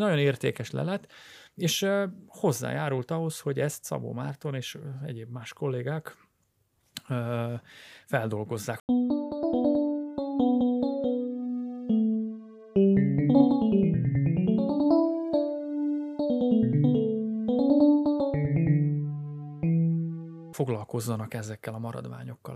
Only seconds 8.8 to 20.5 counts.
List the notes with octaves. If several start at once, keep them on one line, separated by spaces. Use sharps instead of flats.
B3
D4
D4
E4
B3
D4
D4
C#4
B3
B3
C#4
B3
A3
G3
C#3
D3
B3
C#4
B3
C#4
A3
G3
E3
B2
C#3
C#3
E3
F#3
A3
C#4
D4
D4
E4
D4
D4
B3
B3
A3
B2
D3
B3
A3
B3
C#4
D4
D4
D4
C#4
D3
C#3
E3
D3
E3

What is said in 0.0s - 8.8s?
nagyon értékes lelet, és hozzájárult ahhoz, hogy ezt Szabó Márton és egyéb más kollégák feldolgozzák,